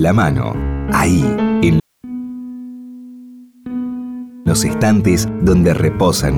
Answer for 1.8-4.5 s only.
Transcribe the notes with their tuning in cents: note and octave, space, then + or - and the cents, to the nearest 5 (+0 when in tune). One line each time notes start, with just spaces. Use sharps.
B3 +10
B3 +10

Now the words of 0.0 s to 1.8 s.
la mano. Ahí, en